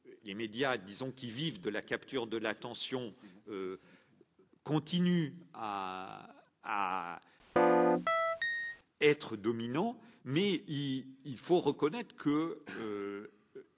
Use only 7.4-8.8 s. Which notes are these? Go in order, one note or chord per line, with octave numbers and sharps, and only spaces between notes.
F3 B3 D4
E5
A#6